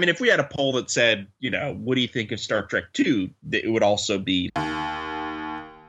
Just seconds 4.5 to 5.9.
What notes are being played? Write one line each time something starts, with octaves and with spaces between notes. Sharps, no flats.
D#2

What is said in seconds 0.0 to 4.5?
mean, if we had a poll that said, you know, what do you think of Star Trek Two, it would also be